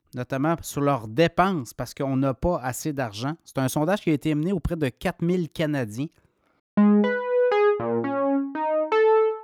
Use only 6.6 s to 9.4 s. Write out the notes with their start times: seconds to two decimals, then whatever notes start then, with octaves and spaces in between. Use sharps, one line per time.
6.77 G#3
7.04 B4
7.51 G#4
7.79 A#2
8.04 C#4
8.55 D#4
8.92 A4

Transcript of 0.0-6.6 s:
notamment sur leurs dépenses, parce qu'on n'a pas assez d'argent. C'est un sondage qui a été mené auprès de 4000 Canadiens.